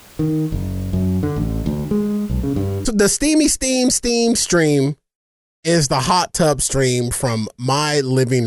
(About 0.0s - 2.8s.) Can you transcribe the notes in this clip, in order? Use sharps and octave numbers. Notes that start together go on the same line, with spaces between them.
D#3
F#1
F#2
D3
A1
D2
G#3
B1
C#3
G2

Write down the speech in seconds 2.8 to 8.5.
the steamy steam steam stream is the hot tub stream from my living